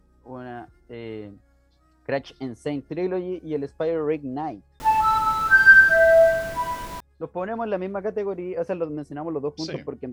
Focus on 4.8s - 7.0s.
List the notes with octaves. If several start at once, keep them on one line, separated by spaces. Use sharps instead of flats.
A5
E6
E6
G6
E5
B5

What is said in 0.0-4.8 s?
una eh, Crash Insane Trilogy y el Spyro Rig Knight.